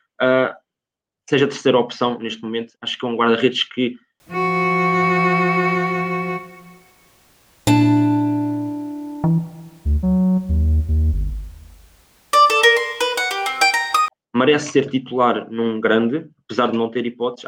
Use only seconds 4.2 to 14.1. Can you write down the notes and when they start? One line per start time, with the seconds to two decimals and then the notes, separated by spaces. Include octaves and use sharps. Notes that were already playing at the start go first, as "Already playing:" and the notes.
4.31 F3 F#4
7.67 A#2 D4 E4 A5
9.24 E3
9.85 D2
10.03 F#3
10.49 D#2
10.88 D#2
11.13 G1
12.33 D5
12.50 A4
12.63 A#4
12.76 C6
13.01 B4
13.17 F#5
13.31 G4
13.46 C4
13.61 G5
13.74 A#5
13.94 D#6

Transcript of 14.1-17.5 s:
merece ser titular num grande, apesar de não ter hipóteses.